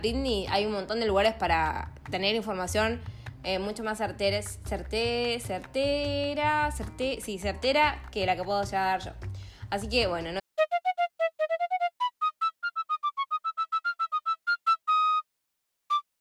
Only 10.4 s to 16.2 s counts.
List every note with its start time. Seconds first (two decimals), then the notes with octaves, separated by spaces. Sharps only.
10.58 D#5
10.72 F5
10.85 F#5
10.98 F5
11.20 E5
11.39 D#5
11.50 E5
11.60 F5
11.71 F#5
11.80 F5
12.00 B5
12.21 D#6
12.41 E6
12.63 F6
12.76 E6
12.89 D#6
13.03 D6
13.17 C#6
13.31 D#6
13.44 E6
13.57 E6
13.72 E6
13.85 F6
14.00 E6
14.12 D#6
14.26 E6
14.47 F6
14.67 E6
14.88 D#6
15.90 D6